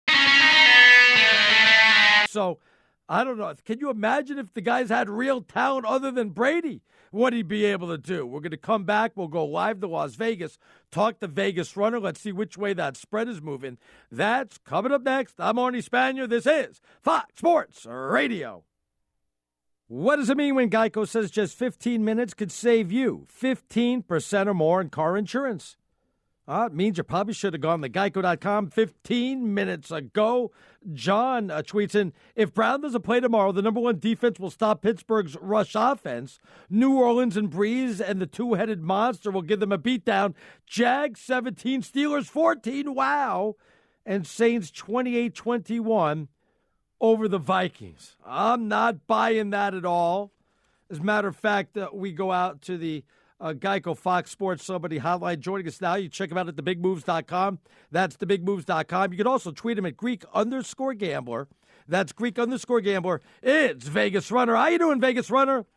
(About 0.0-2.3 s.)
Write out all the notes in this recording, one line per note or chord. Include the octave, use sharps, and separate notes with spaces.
D#4
C#4
C#4
D#4
D#4
B3
A3
G#3
A3
A3
G#3